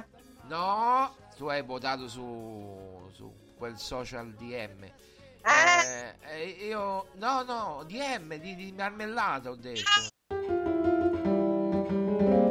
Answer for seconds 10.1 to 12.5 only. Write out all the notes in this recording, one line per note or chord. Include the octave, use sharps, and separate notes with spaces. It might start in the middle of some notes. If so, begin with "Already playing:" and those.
G4
F4
E4
F4
F4
E4
G3
G3
G3
G#3
G3
C4
A#3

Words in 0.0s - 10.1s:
eh. No, tu hai votato su, su quel social DM. Eh, eh, io no, no, DM di, di marmellata ho detto.